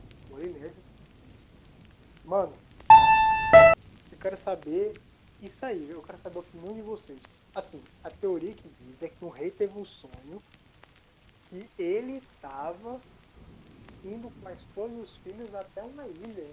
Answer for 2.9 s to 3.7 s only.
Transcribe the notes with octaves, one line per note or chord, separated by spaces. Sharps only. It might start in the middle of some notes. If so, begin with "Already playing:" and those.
Already playing: A5
E5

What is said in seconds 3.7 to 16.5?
eu quero saber isso aí, eu quero saber a opinião de vocês. Assim, a teoria que diz é que um rei teve um sonho que ele estava indo com a esposa e os filhos até uma ilha.